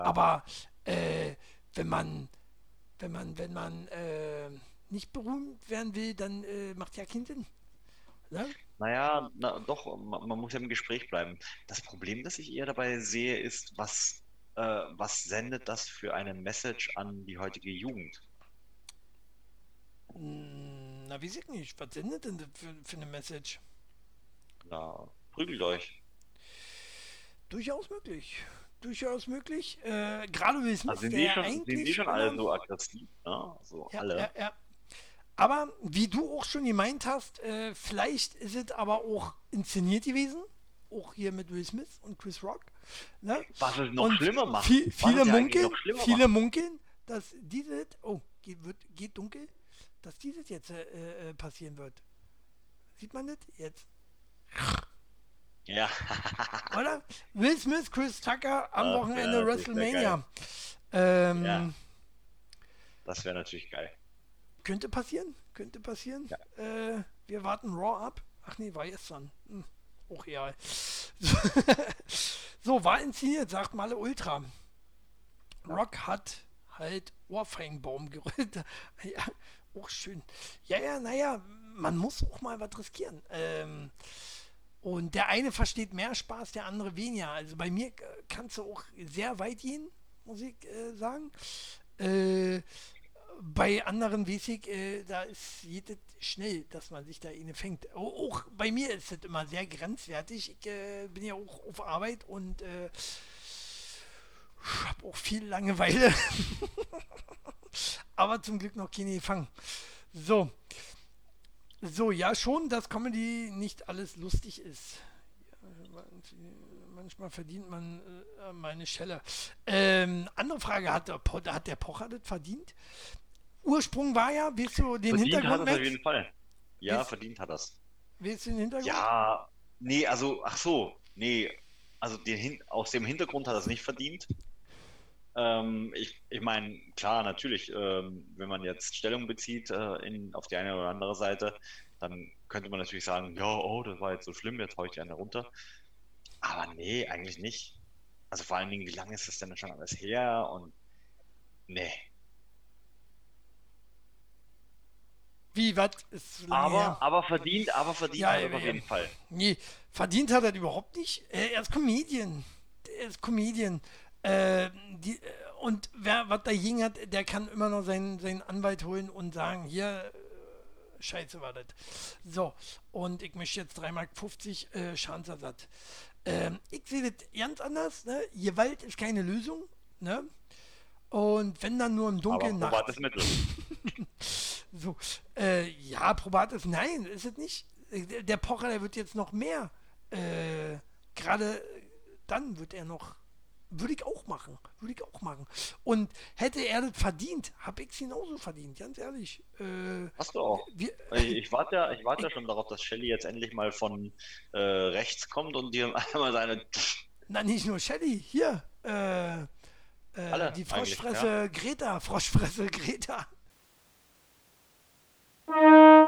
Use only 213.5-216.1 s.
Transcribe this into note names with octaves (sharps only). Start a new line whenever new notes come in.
D#4